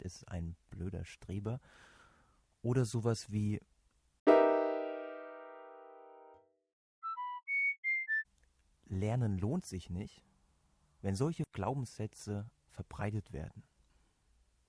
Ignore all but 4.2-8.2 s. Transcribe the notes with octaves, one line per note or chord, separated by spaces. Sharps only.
D#4 G4 A#4 B4 E5
E6
B5
C#7
C7
A6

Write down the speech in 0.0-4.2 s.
ist ein blöder Streber, oder sowas wie